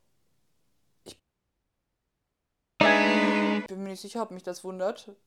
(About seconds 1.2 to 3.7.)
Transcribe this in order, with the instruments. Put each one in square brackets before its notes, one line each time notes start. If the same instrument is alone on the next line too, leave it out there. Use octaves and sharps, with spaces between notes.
[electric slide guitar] G#3 [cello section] A3 D4 B4 [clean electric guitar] D#4 [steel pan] D5 E5 G#5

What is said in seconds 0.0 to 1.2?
Ich